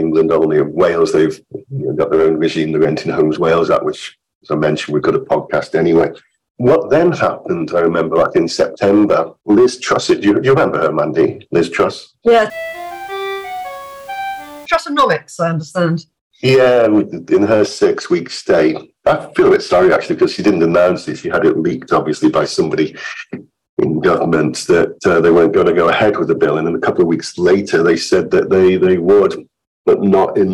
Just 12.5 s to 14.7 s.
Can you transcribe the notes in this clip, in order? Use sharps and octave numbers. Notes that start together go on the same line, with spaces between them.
E5
F4
G5
G4
F#5
C#5
G5
D4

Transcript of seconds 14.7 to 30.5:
Trussonomics, I understand. Yeah, in her six week stay. I feel a bit sorry actually because she didn't announce it. She had it leaked, obviously, by somebody in government that uh, they weren't going to go ahead with the bill. And then a couple of weeks later, they said that they, they would, but not in